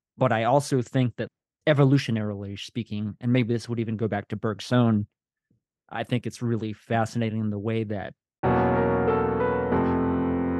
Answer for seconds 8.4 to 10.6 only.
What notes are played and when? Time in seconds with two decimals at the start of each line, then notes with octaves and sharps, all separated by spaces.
8.43 E2 B2 F#3 A#3 C#4
8.76 A#4
9.08 A4
9.40 B4
9.72 F2 C3 F3 A3